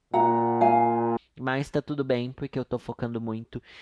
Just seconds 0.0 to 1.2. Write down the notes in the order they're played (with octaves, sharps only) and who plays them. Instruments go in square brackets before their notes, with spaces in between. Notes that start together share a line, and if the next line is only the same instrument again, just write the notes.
[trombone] A#2 [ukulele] F#5 A#5
[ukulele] F5 G#5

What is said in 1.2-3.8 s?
mas tá tudo bem, porque eu tô focando muito